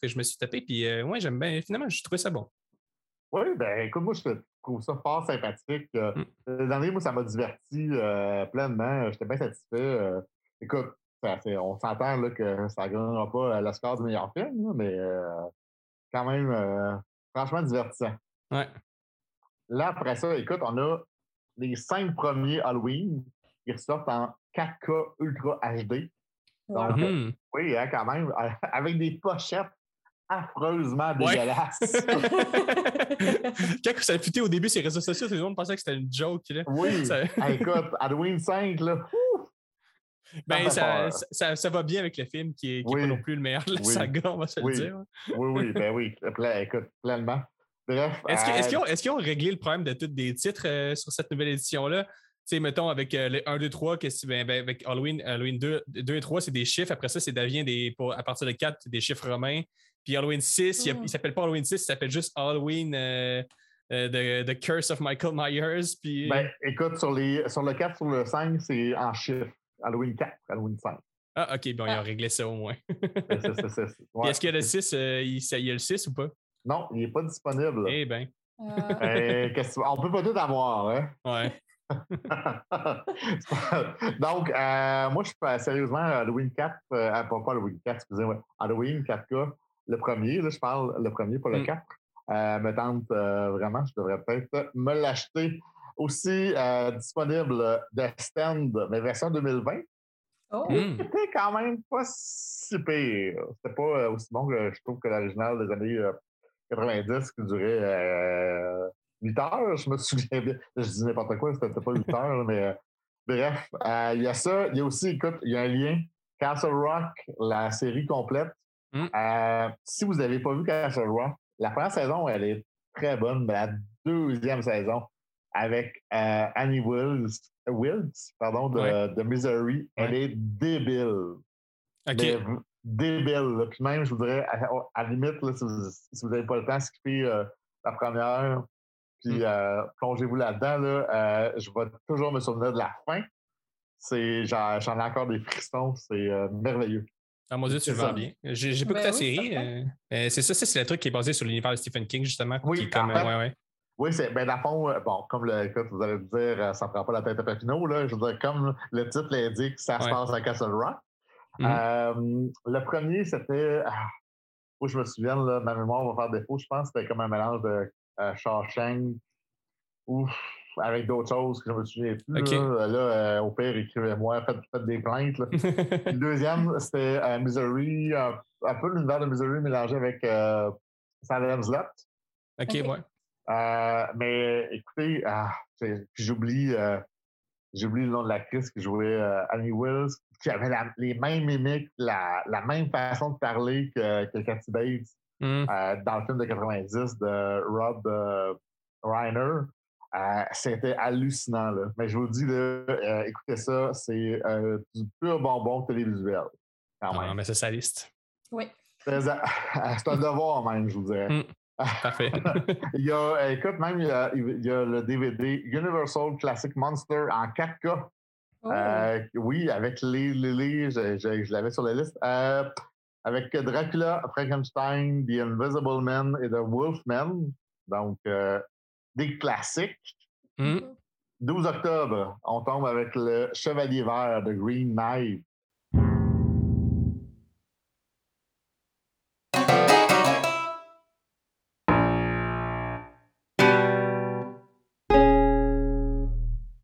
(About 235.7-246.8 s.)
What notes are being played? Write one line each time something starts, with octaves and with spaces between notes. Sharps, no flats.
B1 E2 A2 C3
F#3 C4
F3 G3 A3 B3
D#4 E4 F#4 G#4
F#3 G3 D#4 F#4
A#3 C#4 E4
E4
A#1
B2 G3
D#1 C#4 G#4